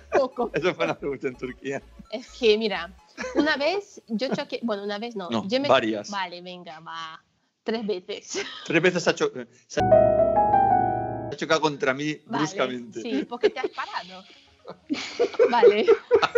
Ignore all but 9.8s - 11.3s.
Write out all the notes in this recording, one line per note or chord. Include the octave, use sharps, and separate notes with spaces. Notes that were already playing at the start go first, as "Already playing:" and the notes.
Already playing: C2 A#2 G3 F#5
D#5
E5
E5
G#5
G5
F#5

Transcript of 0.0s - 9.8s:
poco. Eso fue una pregunta en Turquía. Es que, mira, una vez yo choqué, bueno, una vez no, No, yo me, varias. Vale, venga, va, tres veces. Tres veces se ha, cho- se